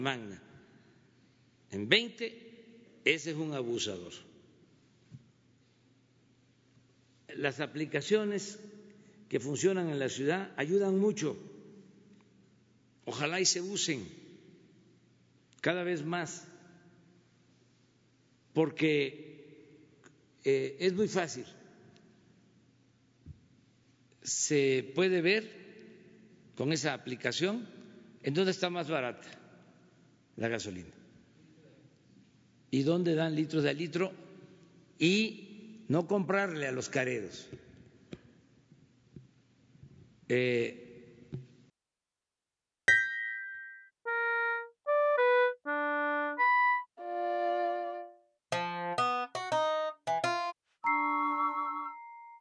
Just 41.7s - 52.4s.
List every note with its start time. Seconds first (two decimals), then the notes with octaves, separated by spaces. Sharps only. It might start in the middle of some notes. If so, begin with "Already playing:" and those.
42.88 G6 A#6 B6
44.07 A#4
44.88 D5
45.18 B4
45.66 D4
46.39 B5
47.03 F4 D5
48.52 F3
48.98 B3
49.35 F#4
49.52 D#4
50.07 E3
50.24 F4
50.84 D4 A#5 C#6 E6 C7